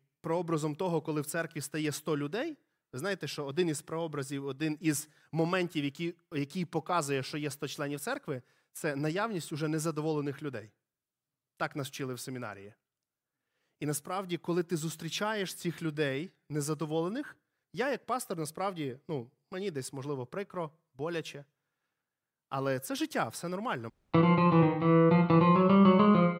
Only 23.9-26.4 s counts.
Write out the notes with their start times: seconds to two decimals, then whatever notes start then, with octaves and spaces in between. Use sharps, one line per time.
24.14 E3
24.23 F3
24.38 F3
24.52 E3
24.62 D#3
24.82 E3
25.11 F3
25.30 E3
25.41 F3
25.56 F#3
25.70 G3
25.85 F#3
25.99 G#3
26.15 F3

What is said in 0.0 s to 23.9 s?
прообразом того, коли в церкві стає 100 людей, ви знаєте, що один із прообразів, один із моментів, який, який показує, що є 100 членів церкви, це наявність уже незадоволених людей. Так нас вчили в семінарії. І насправді, коли ти зустрічаєш цих людей незадоволених, я, як пастор, насправді, ну, мені десь, можливо, прикро, боляче. Але це життя, все нормально.